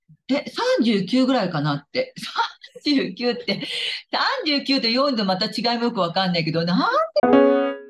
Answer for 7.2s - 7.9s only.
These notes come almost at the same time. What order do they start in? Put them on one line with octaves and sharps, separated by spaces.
B3 G#4 C#4